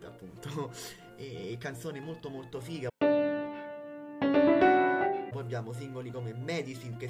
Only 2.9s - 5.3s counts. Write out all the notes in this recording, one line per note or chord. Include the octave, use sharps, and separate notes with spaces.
D4
C#4
D4
E4
F#4
G4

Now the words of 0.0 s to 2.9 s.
appunto. e canzone molto molto figa,